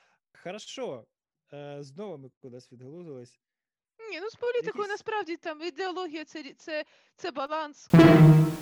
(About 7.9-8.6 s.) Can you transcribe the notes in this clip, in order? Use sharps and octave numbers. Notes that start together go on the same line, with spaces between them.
E3
E4
D#3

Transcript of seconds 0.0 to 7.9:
Хорошо. Е, знову ми кудись відгалузились. Ні, ну з політикою Якісь... насправді там ідеологія це це, це баланс.